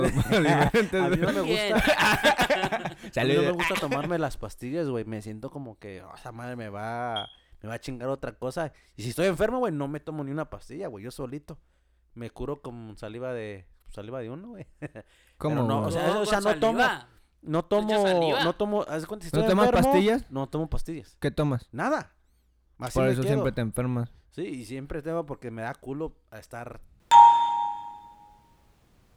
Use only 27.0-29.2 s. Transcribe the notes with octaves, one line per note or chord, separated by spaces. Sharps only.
G#5 A#5